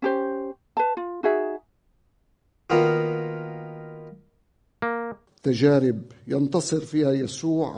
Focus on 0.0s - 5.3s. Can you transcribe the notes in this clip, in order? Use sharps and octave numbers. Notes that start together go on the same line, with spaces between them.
C#4 G4 C5
B4 A5
F4
D#4 F#4 G#4 E5
D#3 A#3 B3 F4 F#4
A#3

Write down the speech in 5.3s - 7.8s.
تجارب ينتصر فيها يسوع